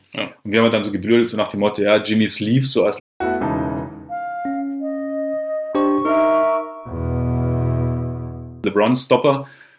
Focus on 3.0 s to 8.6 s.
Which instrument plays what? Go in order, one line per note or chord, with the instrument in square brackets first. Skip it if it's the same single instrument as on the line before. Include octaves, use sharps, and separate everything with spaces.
[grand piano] A3 B3 E4 F#4
E1 C#3 E3 D#4 A5
[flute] F5
[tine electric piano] C#4
[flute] D#5
[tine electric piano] D4 G4 C5 [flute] C#6
[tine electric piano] D#4 [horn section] A#4 E5
[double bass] E2 B2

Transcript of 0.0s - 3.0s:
Ja. Und wir haben dann so geblödelt, so nach dem Motto, ja, Jimmy Sleeve so als